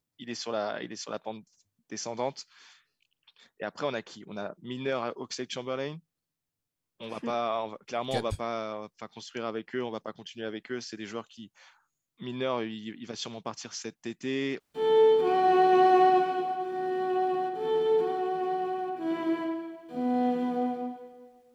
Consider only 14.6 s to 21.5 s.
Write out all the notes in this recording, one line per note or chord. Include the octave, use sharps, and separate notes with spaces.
A4
F#4
F#4
A4
F#4
E4
B3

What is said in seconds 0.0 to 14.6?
il est sur la, il est sur la pente descendante. Et après, on a qui? On a Milner, Oxlade Chamberlain. On va pas, on va- clairement, on va pas, pas construire avec eux, on va pas continuer avec eux. C'est des joueurs qui, Milner, il, il va sûrement partir cet été.